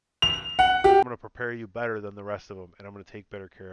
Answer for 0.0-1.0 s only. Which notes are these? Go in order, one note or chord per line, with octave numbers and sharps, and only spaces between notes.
F7
F#5
G4